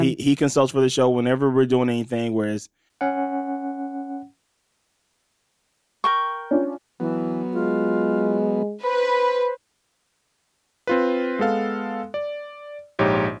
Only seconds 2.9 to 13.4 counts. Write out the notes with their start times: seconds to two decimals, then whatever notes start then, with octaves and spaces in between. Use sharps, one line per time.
3.01 C#4 F#5
6.04 A#4 G5 C#6
6.51 C#4 D4 F4
7.00 E3 F#3 B3
7.53 G#3 F4
8.84 B4 C5 B5
10.87 C4 F4 B4
11.39 G#3 B3 A4 F5
12.14 D5
12.99 A#1 G#2 D#4 G4 C#5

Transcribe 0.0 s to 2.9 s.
He he consults for the show whenever we're doing anything where it's